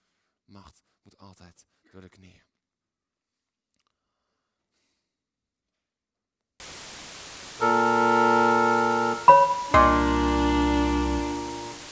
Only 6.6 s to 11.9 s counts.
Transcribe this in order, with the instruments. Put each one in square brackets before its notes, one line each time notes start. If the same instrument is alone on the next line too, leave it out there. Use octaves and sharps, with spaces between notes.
[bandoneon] A#2 A4 A#4
[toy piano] C#5 B5
[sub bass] C2 [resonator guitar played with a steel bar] A#2 [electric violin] D4 [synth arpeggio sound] D#5 C6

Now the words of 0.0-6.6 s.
Macht moet altijd door de knieën.